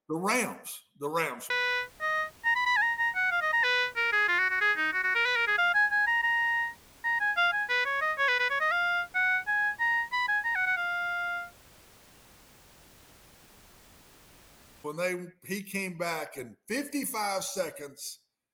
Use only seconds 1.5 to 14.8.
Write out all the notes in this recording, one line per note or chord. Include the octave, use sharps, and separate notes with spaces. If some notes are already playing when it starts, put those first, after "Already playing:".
Already playing: B4
D#5
A#5
B5
B5
G#5
A#5
A#5
F#5
F5
D#5
A#5
B4
A#4
G#4
F4
F#4
F#4
G#4
D#4
F#4
F#4
A#4
B4
A#4
G#4
F5
G#5
G#5
A#5
A#5
A#5
G#5
F5
G#5
B4
C#5
D#5
C#5
B4
B4
C#5
D#5
F5
F#5
G#5
A#5
B5
G#5
A#5
F#5
F#5
F5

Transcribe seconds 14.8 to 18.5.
When they he came back in 55 seconds,